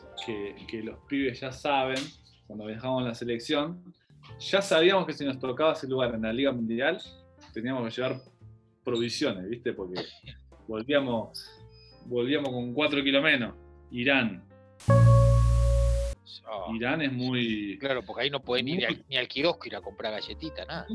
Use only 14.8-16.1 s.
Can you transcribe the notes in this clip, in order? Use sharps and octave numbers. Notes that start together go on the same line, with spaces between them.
A#1 C#5